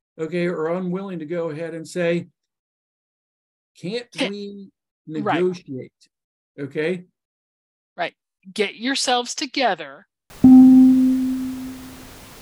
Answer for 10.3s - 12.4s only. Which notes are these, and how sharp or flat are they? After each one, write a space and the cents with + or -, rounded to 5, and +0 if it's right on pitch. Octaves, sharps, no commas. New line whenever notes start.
C4 -20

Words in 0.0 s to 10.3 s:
okay, are unwilling to go ahead and say, can't we negotiate? Right. Okay. Right. Get yourselves together.